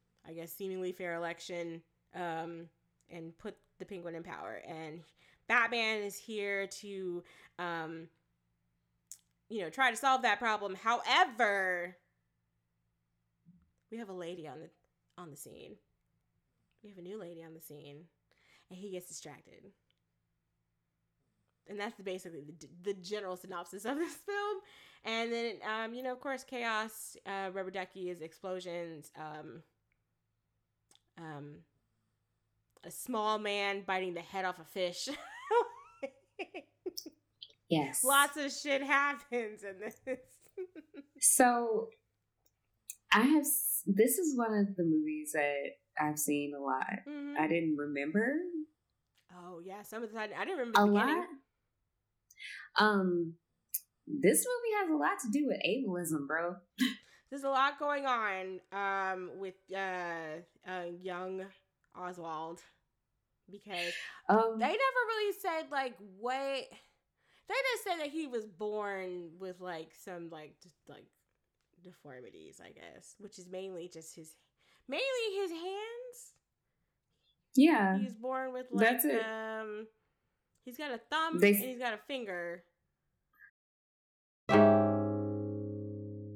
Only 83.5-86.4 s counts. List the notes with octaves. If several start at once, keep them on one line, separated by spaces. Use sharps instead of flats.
G#2 C#4 G4 E5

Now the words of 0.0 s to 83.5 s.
I guess seemingly fair election um and put the penguin in power and Batman is here to um you know try to solve that problem. However, we have a lady on the on the scene. We have a new lady on the scene and he gets distracted. And that's basically the, the general synopsis of this film. And then, um, you know, of course, chaos, uh, rubber duckies, explosions, um, um, a small man biting the head off a fish. Yes. Lots of shit happens in this. So I have this is one of the movies that I've seen a lot. Mhm. I didn't remember Oh yeah, some of the time I didn't remember a lot. Um this movie has a lot to do with ableism, bro. There's a lot going on um, with uh, uh, young Oswald because Um they never really said like what they just said that he was born with like some like just, like deformities, I guess, which is mainly just his mainly his hands. yeah. He's born with like That's it. um he's got a thumb They- and he's got a finger.